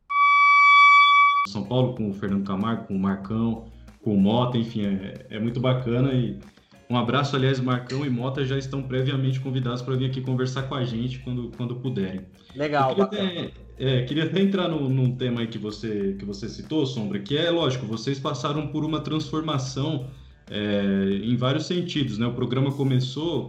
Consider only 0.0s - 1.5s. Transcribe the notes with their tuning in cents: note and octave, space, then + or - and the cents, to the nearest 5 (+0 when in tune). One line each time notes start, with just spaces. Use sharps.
D6 -45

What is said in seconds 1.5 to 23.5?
São Paulo, com o Fernando Camargo, com o Marcão, com o Mota, enfim, é, é muito bacana e um abraço, aliás, Marcão e Mota já estão previamente convidados para vir aqui conversar com a gente quando, quando puderem. Legal, queria até, é, queria até entrar no, num tema aí que você, que você citou, Sombra, que é lógico, vocês passaram por uma transformação é, em vários sentidos. Né? O programa começou,